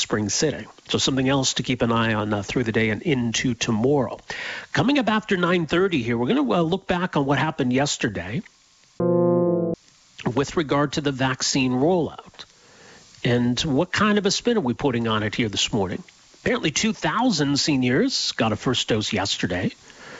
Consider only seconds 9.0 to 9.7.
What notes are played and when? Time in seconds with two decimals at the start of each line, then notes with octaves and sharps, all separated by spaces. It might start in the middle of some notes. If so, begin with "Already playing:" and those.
Already playing: B2 F3
9.41 A2 E3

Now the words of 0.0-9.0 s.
spring sitting. So something else to keep an eye on uh, through the day and into tomorrow. Coming up after 9.30 here, we're going to uh, look back on what happened yesterday